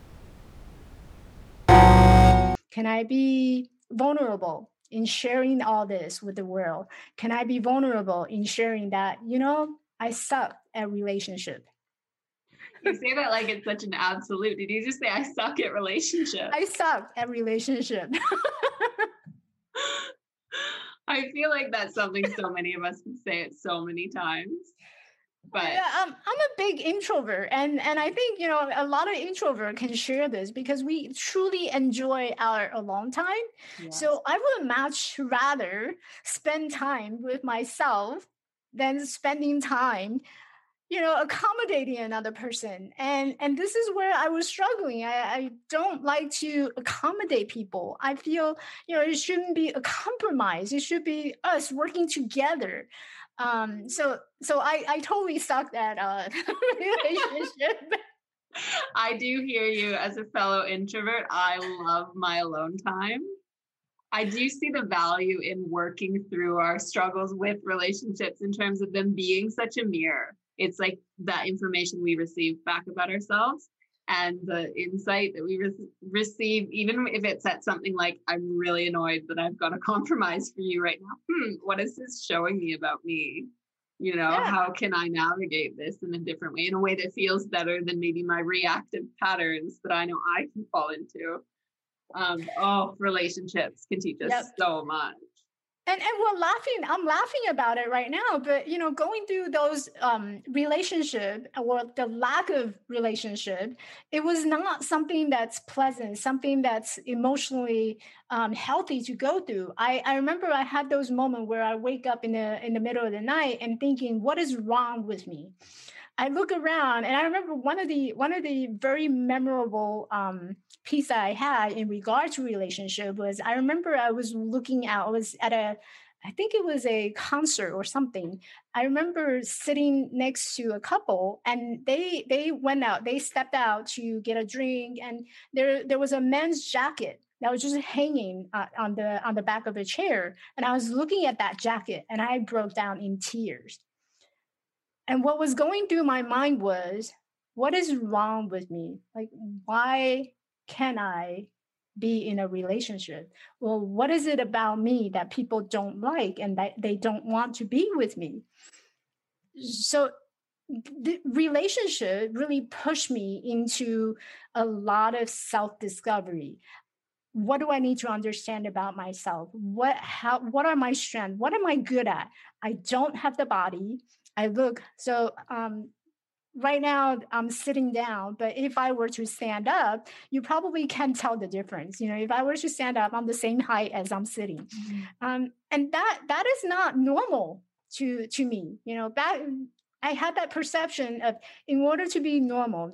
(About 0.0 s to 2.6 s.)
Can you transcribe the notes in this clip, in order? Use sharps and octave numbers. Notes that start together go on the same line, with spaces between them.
B1 A2 F3 F#3 B3 F#5